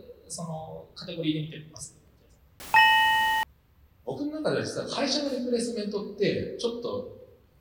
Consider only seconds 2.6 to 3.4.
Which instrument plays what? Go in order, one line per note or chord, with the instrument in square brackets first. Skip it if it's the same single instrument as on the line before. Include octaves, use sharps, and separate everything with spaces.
[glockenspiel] A5 A#6 F#7